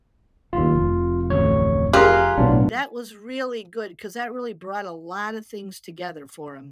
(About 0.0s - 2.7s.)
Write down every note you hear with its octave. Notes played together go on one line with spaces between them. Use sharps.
F#1 D#2 F4
F1
A1 D2 C#5
F4 G4 G#4 A#4 G#5 F#6
B1 A2 F#3 B3 D4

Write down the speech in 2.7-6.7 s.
that was really good because that really brought a lot of things together for him.